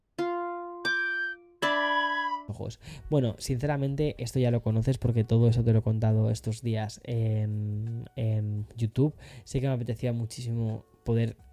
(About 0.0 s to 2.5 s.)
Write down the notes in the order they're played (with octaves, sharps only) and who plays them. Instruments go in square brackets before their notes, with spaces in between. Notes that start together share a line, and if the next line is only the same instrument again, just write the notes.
[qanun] F4
[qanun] D6 [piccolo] G6
[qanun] D4 D5 E5 [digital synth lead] B5 [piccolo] G#6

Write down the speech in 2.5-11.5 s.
ojos. Bueno, sinceramente esto ya lo conoces porque todo eso te lo he contado estos días en, YouTube. Sí que me apetecía muchísimo poder